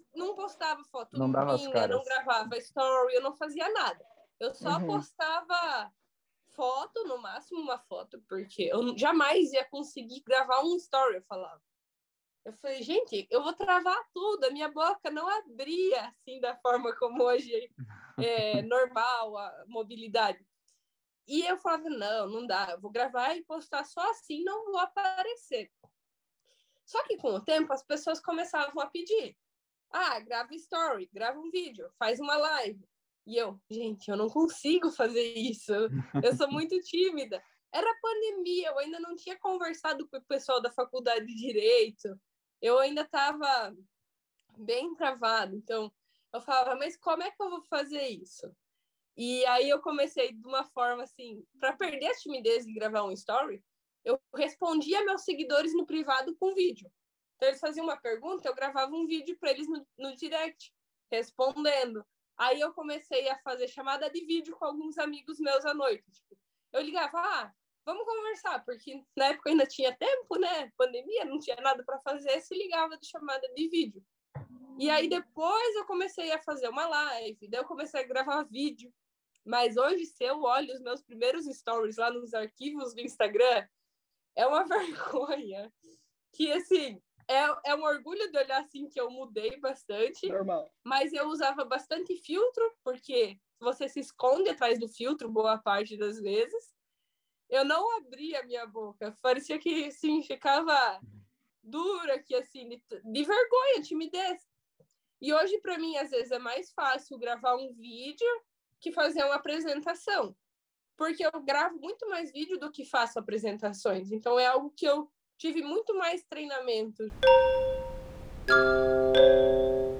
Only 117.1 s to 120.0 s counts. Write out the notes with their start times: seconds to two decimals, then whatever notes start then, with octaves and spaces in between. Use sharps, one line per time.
117.23 C5 A#5
118.48 C3 D6 F6 G#6
119.15 C5 C#5